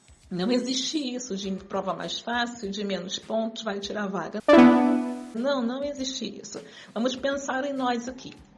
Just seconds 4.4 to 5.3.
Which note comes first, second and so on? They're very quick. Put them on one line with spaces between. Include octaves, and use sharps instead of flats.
D4 E4 B3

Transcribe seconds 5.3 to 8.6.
Não, não existe isso. Vamos pensar em nós aqui.